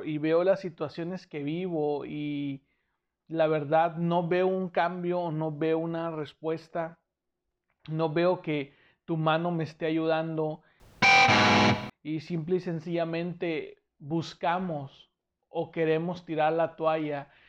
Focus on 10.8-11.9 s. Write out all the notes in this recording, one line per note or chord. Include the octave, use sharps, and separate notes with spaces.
B3 G5
G#2 B2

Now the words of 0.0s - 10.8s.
y veo las situaciones que vivo y la verdad no veo un cambio, no veo una respuesta, no veo que tu mano me esté ayudando